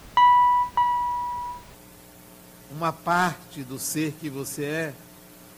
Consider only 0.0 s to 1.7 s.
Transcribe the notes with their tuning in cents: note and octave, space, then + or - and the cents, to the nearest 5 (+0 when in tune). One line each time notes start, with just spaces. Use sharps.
B5 -10
B5 -25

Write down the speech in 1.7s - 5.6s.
uma parte do ser que você é,